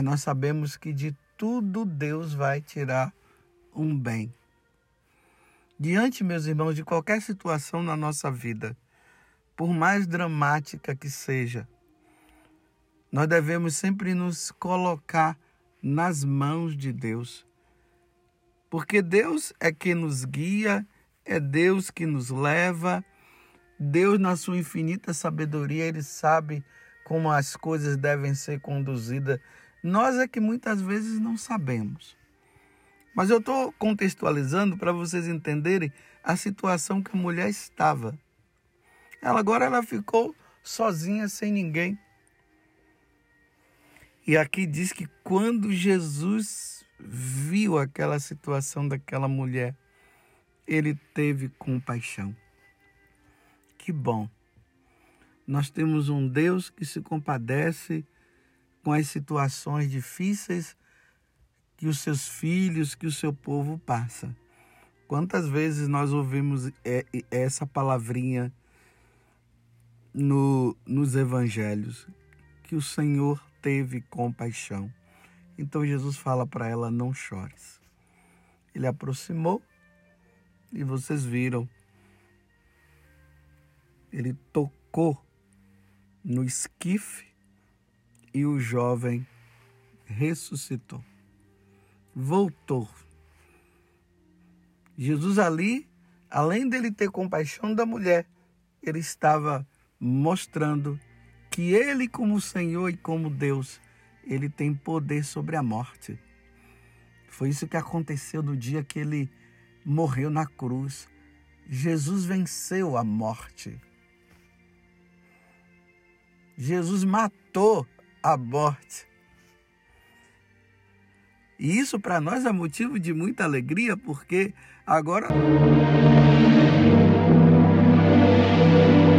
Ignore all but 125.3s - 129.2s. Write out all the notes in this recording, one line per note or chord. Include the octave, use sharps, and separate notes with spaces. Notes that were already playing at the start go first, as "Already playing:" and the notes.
Already playing: D#2 D3 D#4
A#3
A3
G2 E3 A#3
B3
D4